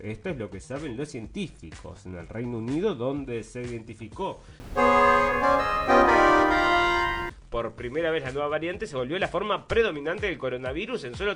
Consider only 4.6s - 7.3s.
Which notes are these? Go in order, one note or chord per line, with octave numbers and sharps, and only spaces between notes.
B3 G#4 C5 C#5
C#4 C5 D5 G#5
D#5 E6
B3 C#4 F4 G4 D#5 G5
D#4 F4 G4 A#4 D5 B5
F4 F5 A#5 B5 G6